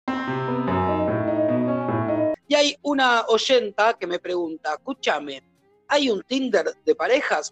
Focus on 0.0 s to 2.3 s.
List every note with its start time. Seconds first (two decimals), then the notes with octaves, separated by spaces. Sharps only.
0.08 C4
0.27 C3
0.48 B3
0.67 F#2
0.88 D#4
1.08 A2
1.28 D#4
1.49 B2
1.68 C#4
1.88 A2
2.08 D#4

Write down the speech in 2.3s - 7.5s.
Y hay una oyenta que me pregunta, escúchame, ¿hay un Tinder de parejas?